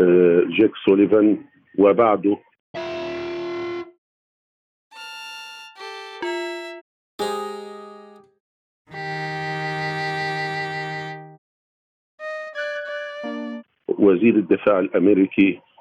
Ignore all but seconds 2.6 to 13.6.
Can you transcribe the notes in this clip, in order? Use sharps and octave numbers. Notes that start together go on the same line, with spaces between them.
F4 E5
A5 F6
G4 A4
F4 E5
G#3 D#4 G4 G#4 C5
D#3 G4
D#5
D5 F#6 G#6
D5
A#3 D4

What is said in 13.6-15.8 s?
وزير الدفاع الأمريكي